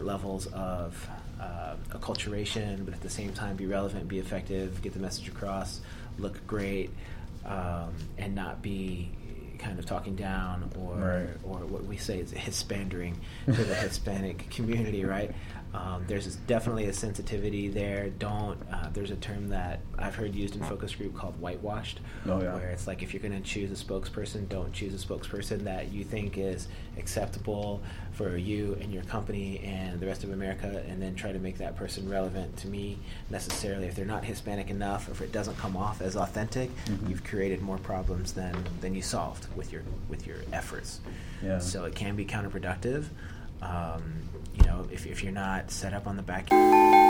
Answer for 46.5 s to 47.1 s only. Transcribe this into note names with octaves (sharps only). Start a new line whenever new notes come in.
A3 D#4 F#4 A4 G5
A5
G5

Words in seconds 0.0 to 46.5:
levels of uh, acculturation, but at the same time be relevant, be effective, get the message across, look great, um, and not be kind of talking down or right. or what we say is hispandering to the Hispanic community, right? Um, there's definitely a sensitivity there. Don't. Uh, there's a term that I've heard used in focus group called whitewashed, oh, yeah. where it's like if you're going to choose a spokesperson, don't choose a spokesperson that you think is acceptable for you and your company and the rest of America, and then try to make that person relevant to me necessarily. If they're not Hispanic enough, or if it doesn't come off as authentic, mm-hmm. you've created more problems than than you solved with your with your efforts. Yeah. So it can be counterproductive. Um, you know, if, if you're not set up on the back